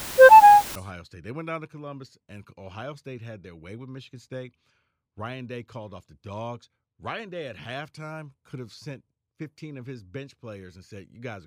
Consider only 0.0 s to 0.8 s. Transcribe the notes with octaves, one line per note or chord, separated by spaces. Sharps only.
C5
A5
G#5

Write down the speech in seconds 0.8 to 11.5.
Ohio State. They went down to Columbus, and Ohio State had their way with Michigan State. Ryan Day called off the dogs. Ryan Day at halftime could have sent 15 of his bench players and said, You guys are